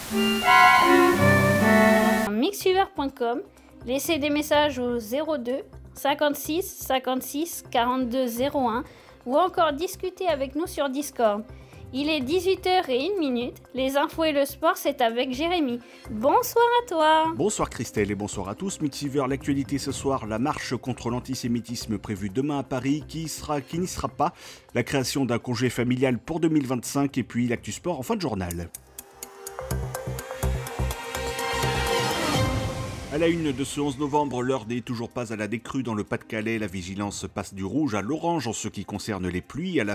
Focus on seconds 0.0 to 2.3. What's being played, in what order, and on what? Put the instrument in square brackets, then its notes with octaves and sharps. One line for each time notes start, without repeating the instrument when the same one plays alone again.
[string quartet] A3 G4 F6
F5 F#5 G#5 B5 C6 F#6
C#4 F4 F#4
G2 C3 D5
G#3 A#3 F#4 A4 E5